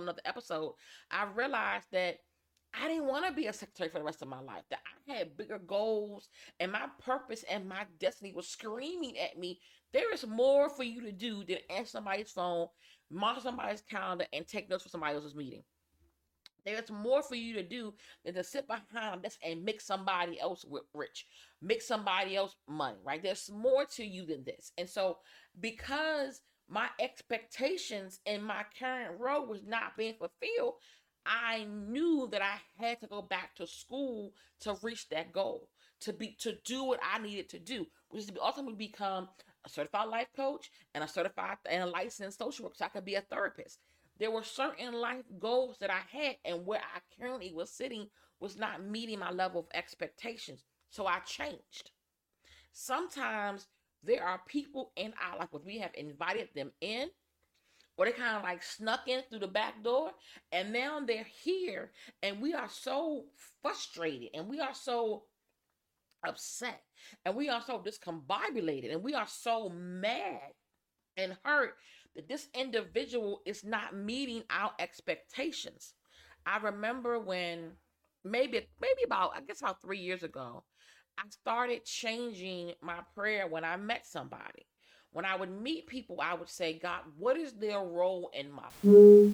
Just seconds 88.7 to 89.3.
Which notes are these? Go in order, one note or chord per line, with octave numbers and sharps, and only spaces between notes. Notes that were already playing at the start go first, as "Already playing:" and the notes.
G#3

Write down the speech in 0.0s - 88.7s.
another episode i realized that I didn't want to be a secretary for the rest of my life. That I had bigger goals and my purpose and my destiny was screaming at me. There is more for you to do than answer somebody's phone, monitor somebody's calendar, and take notes for somebody else's meeting. There's more for you to do than to sit behind this and make somebody else rich, make somebody else money, right? There's more to you than this. And so, because my expectations in my current role was not being fulfilled, I knew that I had to go back to school to reach that goal, to be to do what I needed to do, which is to ultimately become a certified life coach and a certified and a licensed social worker, so I could be a therapist. There were certain life goals that I had, and where I currently was sitting was not meeting my level of expectations. So I changed. Sometimes there are people in our life, we have invited them in, or they kind of like snuck in through the back door and now they're here and we are so frustrated and we are so upset and we are so discombobulated and we are so mad and hurt that this individual is not meeting our expectations i remember when maybe maybe about i guess about three years ago i started changing my prayer when i met somebody when I would meet people, I would say, God, what is their role in my